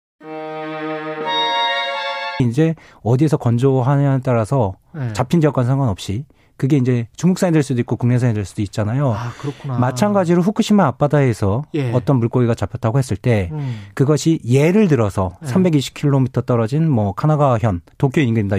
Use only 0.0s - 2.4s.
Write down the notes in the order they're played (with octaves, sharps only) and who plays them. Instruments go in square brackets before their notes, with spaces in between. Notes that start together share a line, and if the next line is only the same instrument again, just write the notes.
[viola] D#3
[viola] C#5 F5 [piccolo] A#5
[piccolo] A5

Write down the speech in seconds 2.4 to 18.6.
이제 어디에서 건조하냐에 따라서 예. 잡힌 지역과는 상관없이 그게 이제 중국산이 될 수도 있고 국내산이 될 수도 있잖아요. 아, 그렇구나. 마찬가지로 후쿠시마 앞바다에서 예. 어떤 물고기가 잡혔다고 했을 때 음. 그것이 예를 들어서 예. 320km 떨어진 뭐 카나가현 도쿄 인근입니다.